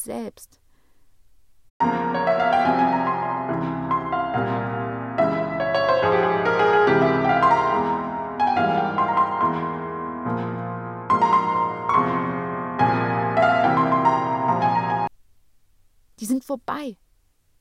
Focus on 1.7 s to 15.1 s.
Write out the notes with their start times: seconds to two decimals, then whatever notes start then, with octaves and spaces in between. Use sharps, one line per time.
1.80 E2 C#3 F3 A#3 A#5
2.14 C#5
2.27 E5
2.40 F5
2.53 G5
2.65 C2 C3 F3 G#5
2.79 G#5
2.92 A#5
3.07 C6
3.49 C#2 C3 E3
3.91 C6
4.12 F5
4.34 C2 A#2 G3 A#3 F5
5.18 C#2 C#3 E3 G#3 E5
5.60 C#5
5.74 C#5
5.89 C5
6.02 G#2 F3 G#3 G#4
6.12 G4
6.23 G#4
6.45 A#4
6.59 G#4
6.73 G#4
6.87 C#2 C3 E3 G#3 G4
7.02 E5
7.24 G5
7.29 F5
7.43 C6
7.51 A#5
7.72 E2 E3 G#3
8.40 G#5
8.47 G5
8.56 G#2 E3 G3 A#3 F5
8.78 G5
8.98 C6
9.08 A#5
9.17 C6
9.41 E2 E3 A#3 C6
10.25 A#2 F3 A#3
11.10 G#2 F3 A#3 C6
11.22 A#5
11.33 C6
11.89 C#6
11.94 E2 C3 F3 C6
12.79 C2 A#2 F3 A#3 G#5
13.37 E5
13.42 F5
13.63 C2 C3 E3 A#3 G5
13.77 C6
13.92 C6
14.05 A#5
14.48 C2 A#2 F3 A#5
14.62 G#5
14.75 A#5
14.90 G#5